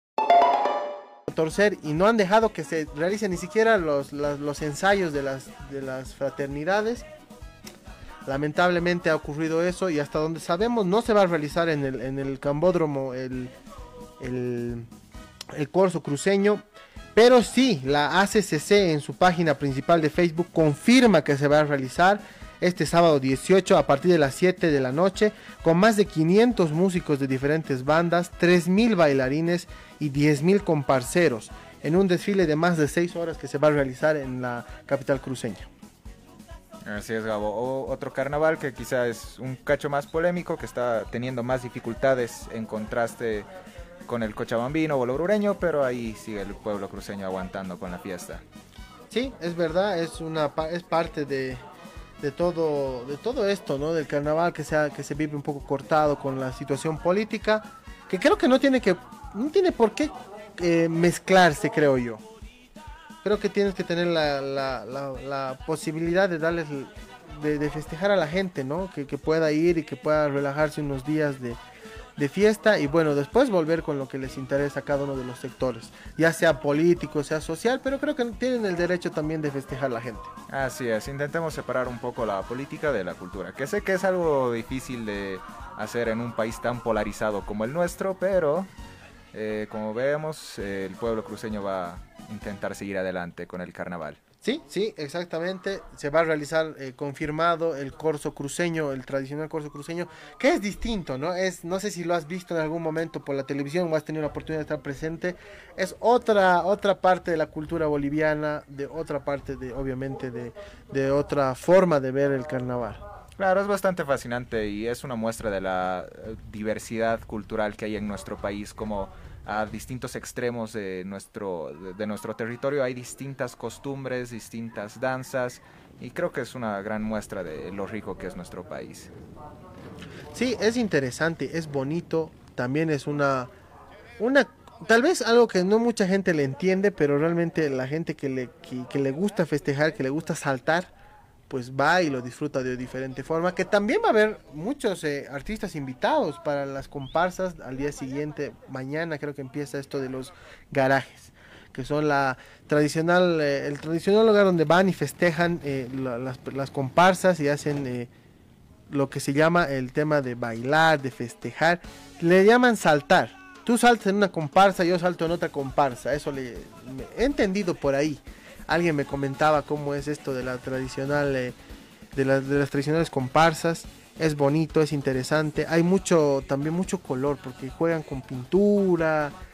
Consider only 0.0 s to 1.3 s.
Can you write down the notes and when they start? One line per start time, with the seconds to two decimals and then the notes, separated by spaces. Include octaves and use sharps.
0.18 A5
0.30 F5
0.42 B5
0.53 G#5
0.65 D5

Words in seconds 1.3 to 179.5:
a torcer y no han dejado que se realicen ni siquiera los, los ensayos de las de las fraternidades. Lamentablemente ha ocurrido eso y hasta donde sabemos no se va a realizar en el en el cambódromo el el, el corso cruceño pero sí, la ACCC en su página principal de Facebook confirma que se va a realizar este sábado 18 a partir de las 7 de la noche con más de 500 músicos de diferentes bandas, 3.000 bailarines y 10.000 comparceros en un desfile de más de 6 horas que se va a realizar en la capital cruceña. Así es, Gabo. O- otro carnaval que quizá es un cacho más polémico, que está teniendo más dificultades en contraste con el cochabambino o el orureño, pero ahí sigue el pueblo cruceño aguantando con la fiesta. Sí, es verdad, es una es parte de, de todo de todo esto, ¿no? Del carnaval que se ha- que se vive un poco cortado con la situación política, que creo que no tiene que no tiene por qué eh, mezclarse, creo yo. Creo que tienes que tener la, la, la, posibilidad de darles de, de festejar a la gente, ¿no? Que, que pueda ir y que pueda relajarse unos días de, de fiesta y bueno, después volver con lo que les interesa a cada uno de los sectores, ya sea político, sea social, pero creo que tienen el derecho también de festejar la gente. Así es, intentemos separar un poco la política de la cultura, que sé que es algo difícil de hacer en un país tan polarizado como el nuestro, pero eh, como vemos, el pueblo cruceño va a intentar seguir adelante con el carnaval. Sí, sí, exactamente. Se va a realizar eh, confirmado el corso cruceño, el tradicional corso cruceño, que es distinto, ¿no? Es, no sé si lo has visto en algún momento por la televisión o has tenido la oportunidad de estar presente. Es otra, otra parte de la cultura boliviana, de otra parte de, obviamente, de, de otra forma de ver el carnaval. Claro, es bastante fascinante y es una muestra de la eh, diversidad cultural que hay en nuestro país, como a distintos extremos de nuestro, de, nuestro territorio hay distintas costumbres, distintas danzas y creo que es una gran muestra de lo rico que es nuestro país. Sí, es interesante, es bonito, también es una, una, tal vez algo que no mucha gente le entiende, pero realmente la gente que le, que le gusta festejar, que le gusta saltar, pues va y lo disfruta de diferente forma, que también va a haber muchos eh, artistas invitados para las comparsas al día siguiente, mañana creo que empieza esto de los garajes que son la tradicional eh, el tradicional lugar donde van y festejan eh, la- las, comparsas y hacen lo que se llama el tema de bailar, de festejar, le llaman saltar. Tú saltas en una comparsa, yo salto en otra comparsa, eso le he entendido por ahí. Alguien me comentaba cómo es esto de la tradicional, eh, de, las- tradicionales comparsas. Es bonito, es interesante. Hay mucho, también mucho color, porque juegan con pintura,